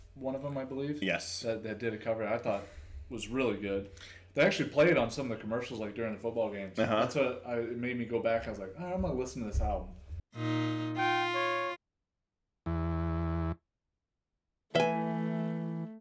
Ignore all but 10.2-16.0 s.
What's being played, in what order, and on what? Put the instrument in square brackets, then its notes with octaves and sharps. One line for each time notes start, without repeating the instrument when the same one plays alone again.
[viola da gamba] A#2 D#4
[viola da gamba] F4 [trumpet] G5
[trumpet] C#5
[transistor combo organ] E2
[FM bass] E3 [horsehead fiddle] A3 [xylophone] B4 [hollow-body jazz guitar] E5 G#5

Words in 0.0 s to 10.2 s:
one of them, I believe. Yes. That that did a cover. I thought was really good. They actually played it on some of the commercials, like during the football games. Uh-huh. That's what I, it made me go back. I was like, oh, I'm gonna listen to this album.